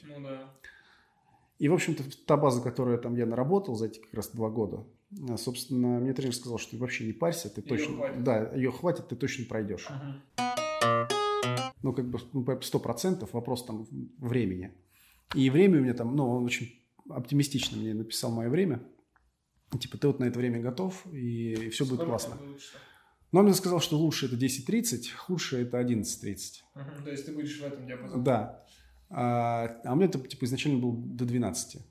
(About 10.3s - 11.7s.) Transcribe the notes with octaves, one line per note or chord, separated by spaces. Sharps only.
B3
D#4
A#2
G#4
B2
C4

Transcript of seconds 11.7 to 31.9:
Ну, как бы, ну, сто процентов, вопрос там времени. И время у меня там, ну, он очень оптимистично мне написал мое время. Типа, ты вот на это время готов, и, и все будет классно. Будет, что? Но он мне сказал, что лучше это 10.30, худше это 11.30. Угу, то есть ты будешь в этом диапазоне? Да. А, а у меня это типа изначально был до 12.